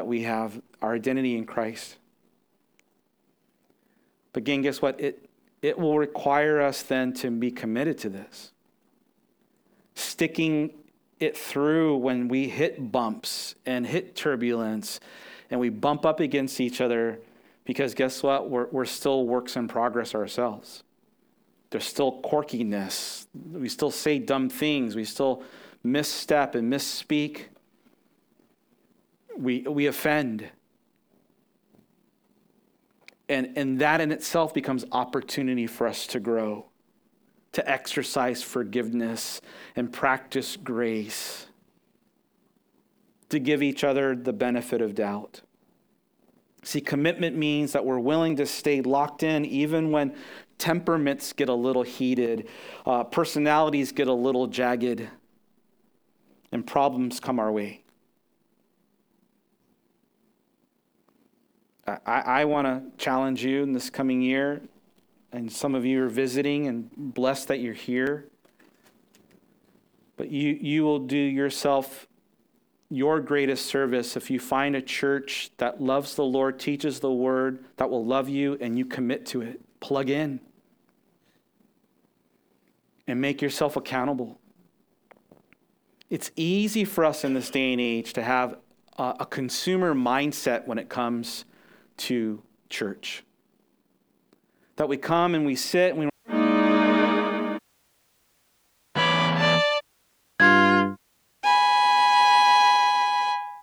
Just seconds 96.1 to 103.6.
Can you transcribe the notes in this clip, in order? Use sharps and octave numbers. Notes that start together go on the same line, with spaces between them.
G#3 A#3 D#4 E4 D5
E2 E3 C#5 B5 D6
D5 A5
G2 F4 G#6
G#5 B5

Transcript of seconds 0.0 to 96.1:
that we have, our identity in Christ. But again, guess what? It, it will require us then to be committed to this. Sticking it through when we hit bumps and hit turbulence and we bump up against each other because guess what? We're, we're still works in progress ourselves. There's still quirkiness. We still say dumb things. We still misstep and misspeak. We, we offend. And, and that in itself becomes opportunity for us to grow, to exercise forgiveness and practice grace, to give each other the benefit of doubt. See, commitment means that we're willing to stay locked in even when temperaments get a little heated, uh, personalities get a little jagged, and problems come our way. I, I want to challenge you in this coming year, and some of you are visiting, and blessed that you're here. But you, you will do yourself your greatest service if you find a church that loves the Lord, teaches the word, that will love you, and you commit to it. Plug in and make yourself accountable. It's easy for us in this day and age to have a, a consumer mindset when it comes to church. That we come and we sit and we're